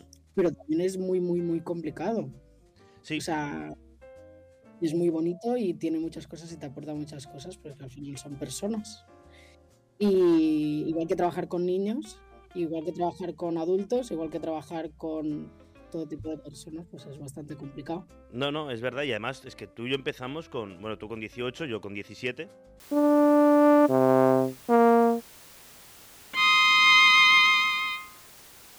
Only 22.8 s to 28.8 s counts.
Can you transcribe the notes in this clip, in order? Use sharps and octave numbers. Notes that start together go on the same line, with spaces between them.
D4
C3
A#3
C6 D#6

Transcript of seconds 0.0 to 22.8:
pero también es muy, muy, muy complicado. Sí, O sea, es muy bonito y tiene muchas cosas y te aporta muchas cosas, pero que al final son personas. Y igual que trabajar con niños, igual que trabajar con adultos, igual que trabajar con todo tipo de personas, pues es bastante complicado. no, no, es verdad. Y además es que tú y yo empezamos con, bueno, tú con 18, yo con 17.